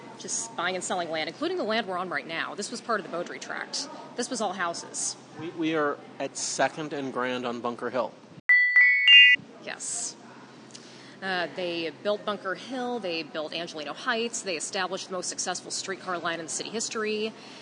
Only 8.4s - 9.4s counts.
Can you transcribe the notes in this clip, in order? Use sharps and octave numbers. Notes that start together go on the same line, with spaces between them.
B6
B6
C#7
F7
D#7